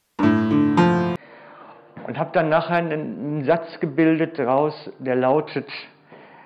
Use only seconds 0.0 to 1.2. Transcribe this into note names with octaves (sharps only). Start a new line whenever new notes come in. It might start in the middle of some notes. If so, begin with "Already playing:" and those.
G2
A2
D3
F3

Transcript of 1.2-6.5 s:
und habe dann nachher einen Satz gebildet daraus, der lautet,